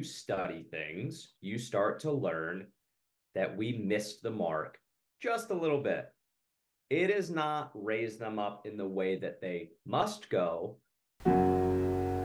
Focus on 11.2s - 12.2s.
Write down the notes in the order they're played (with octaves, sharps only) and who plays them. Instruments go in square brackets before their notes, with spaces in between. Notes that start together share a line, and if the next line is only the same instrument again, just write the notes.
[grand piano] F#1 F#2 F#3 F#4